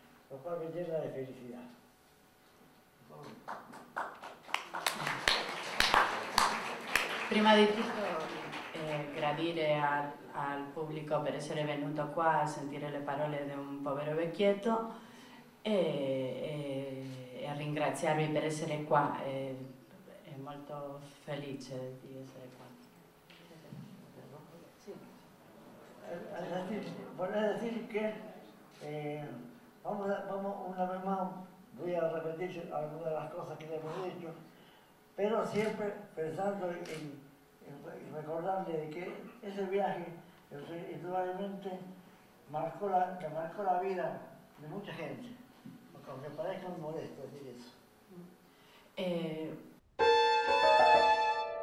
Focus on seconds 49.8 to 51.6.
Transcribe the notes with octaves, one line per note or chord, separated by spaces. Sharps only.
A#4 C5 A5
B4 C#5 A5
C#5 D#5
D#5 F5
D5 E5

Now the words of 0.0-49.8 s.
lo cual me llena de felicidad. Prima di tutto eh, gradire a, al pubblico per essere venuto qua a sentire le parole di un povero vecchietto e, e, e ringraziarvi per essere qua. E, è molto felice di essere qua. Vorrei dire che eh, vamos, vamos, una vez más, voy a repetir algunas de las cosas que le hemos dicho, pero siempre pensando en recordarle que ese viaje indudablemente marcó la, que marcó la vida de mucha gente, aunque parezca un modesto decir eso. Eh,